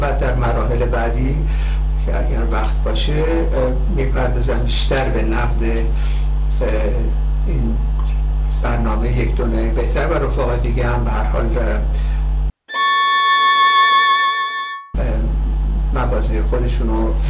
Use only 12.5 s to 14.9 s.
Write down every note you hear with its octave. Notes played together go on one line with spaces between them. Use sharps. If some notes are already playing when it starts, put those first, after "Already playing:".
C#6 A6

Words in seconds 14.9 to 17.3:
مبازه خودشون رو